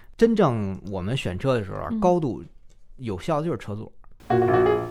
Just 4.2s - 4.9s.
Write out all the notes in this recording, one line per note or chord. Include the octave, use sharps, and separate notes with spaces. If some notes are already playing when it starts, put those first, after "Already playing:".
A#2 F#4
F#4
A#1
F#4
G#4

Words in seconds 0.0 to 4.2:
真正我们选车的时候高度有效的就是车座。